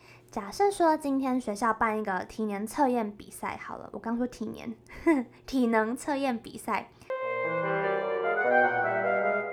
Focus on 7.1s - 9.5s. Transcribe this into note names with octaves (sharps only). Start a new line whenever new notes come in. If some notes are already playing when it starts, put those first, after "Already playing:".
Already playing: C5
A#2
E3
G3
F#2 D5
F#2
G#3 F5
F#5
B2
G5
A#2 F#5
G3 E5
B2 F5
G#3 F5